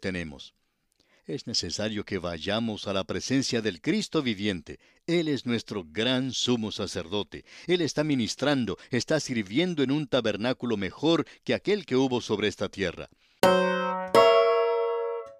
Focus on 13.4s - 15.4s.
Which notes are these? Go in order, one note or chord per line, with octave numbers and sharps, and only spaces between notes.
F#3 C5
A#4 C#5 E5 C#6